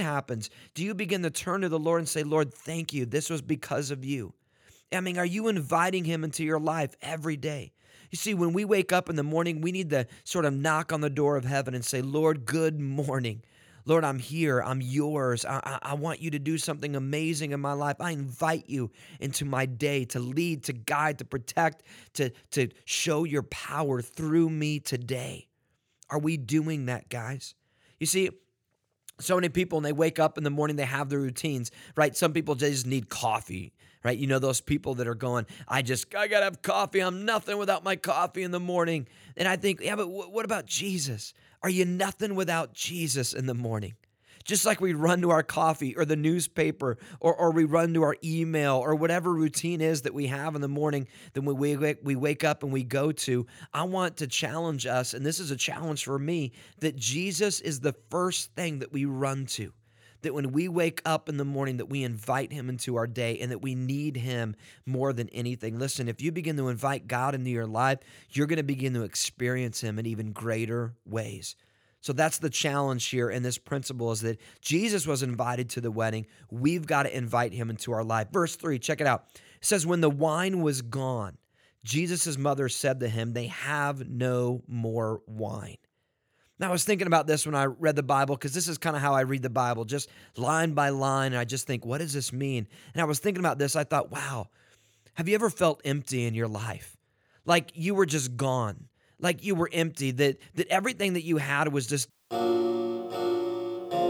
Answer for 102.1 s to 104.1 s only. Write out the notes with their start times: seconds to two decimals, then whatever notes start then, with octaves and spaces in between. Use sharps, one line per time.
102.31 A#2 F#3 A#3 D4
103.11 A#2 F#3 A#3 D4
103.91 C#3 F3 A#3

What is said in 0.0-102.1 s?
happens, do you begin to turn to the Lord and say, Lord, thank you. This was because of you. I mean, are you inviting Him into your life every day? You see, when we wake up in the morning, we need to sort of knock on the door of heaven and say, Lord, good morning. Lord, I'm here. I'm yours. I, I, I, want you to do something amazing in my life. I invite you into my day to lead, to guide, to protect, to, to show your power through me today. Are we doing that, guys? You see, so many people, and they wake up in the morning, they have their routines, right? Some people just need coffee, right? You know, those people that are going, I just, I gotta have coffee. I'm nothing without my coffee in the morning. And I think, yeah, but what about Jesus? Are you nothing without Jesus in the morning? Just like we run to our coffee or the newspaper or, or we run to our email or whatever routine is that we have in the morning, then we wake, we wake up and we go to. I want to challenge us, and this is a challenge for me, that Jesus is the first thing that we run to that when we wake up in the morning that we invite him into our day and that we need him more than anything listen if you begin to invite god into your life you're going to begin to experience him in even greater ways so that's the challenge here in this principle is that Jesus was invited to the wedding. We've got to invite him into our life. Verse 3, check it out. It says, When the wine was gone, Jesus' mother said to him, They have no more wine. Now, I was thinking about this when I read the Bible because this is kind of how I read the Bible, just line by line. And I just think, what does this mean? And I was thinking about this. I thought, wow, have you ever felt empty in your life? Like you were just gone like you were empty, that, that everything that you had was just